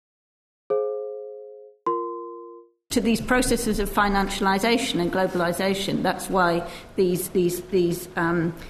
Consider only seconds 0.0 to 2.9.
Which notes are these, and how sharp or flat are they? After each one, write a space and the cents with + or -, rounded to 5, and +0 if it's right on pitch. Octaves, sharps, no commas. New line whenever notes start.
G#4 +20 C5 +25 F5 +0
F4 -10 A#4 +0 C6 -25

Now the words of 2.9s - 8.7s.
to these processes of financialisation and globalisation. That's why these, these, these, um,